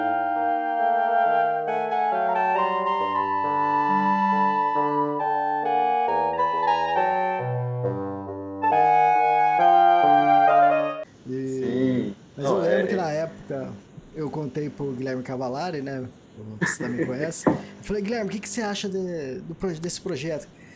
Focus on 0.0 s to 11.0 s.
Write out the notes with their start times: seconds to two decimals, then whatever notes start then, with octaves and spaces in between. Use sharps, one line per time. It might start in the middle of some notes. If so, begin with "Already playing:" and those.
Already playing: A2 D#4 F5 G5
0.37 A#3
0.80 A3
1.24 D#3
1.68 A3 F#5 G#5
1.90 F#5 G#5
2.11 F#3 F5 G5
2.27 A#5
2.33 G5 A5
2.55 G3 A#5 C6
2.85 A#5 C6
3.00 G2
3.14 A5 B5
3.44 D3
3.88 G3
4.31 D3
4.76 D3
5.19 D3 G5 A5
5.64 A#3 F#5 G#5
6.07 E2 G#5 A#5
6.33 A#5
6.37 A5 B5
6.52 E2
6.62 A5
6.66 G#5 A#5
6.87 G#5
6.95 F#3 G5 A5
7.39 B2
7.84 G2
8.28 G2
8.62 A5
8.71 D#3 F#5 G#5
9.16 D#3
9.59 F3 F5 G5
10.03 D3
10.47 D3 D#5 F5
10.62 D5
10.70 C#5 D#5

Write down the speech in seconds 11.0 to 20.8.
E... Sim. Mas não, eu lembro é... que na época eu contei pro Guilherme Cavalari, né? Você também conhece. Eu falei, Guilherme, o que, que você acha de, do, desse projeto?